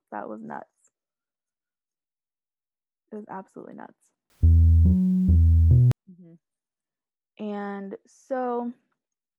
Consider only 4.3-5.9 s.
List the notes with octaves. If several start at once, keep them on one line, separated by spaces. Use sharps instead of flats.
E2
F#3
E2
B2